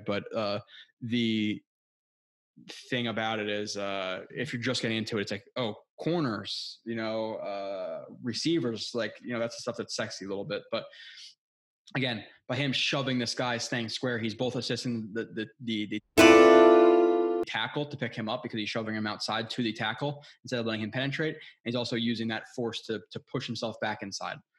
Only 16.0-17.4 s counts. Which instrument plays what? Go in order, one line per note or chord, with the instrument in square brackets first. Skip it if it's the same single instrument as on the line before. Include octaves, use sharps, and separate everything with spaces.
[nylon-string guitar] C4 E4 [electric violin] F4 [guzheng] A4 B4 D5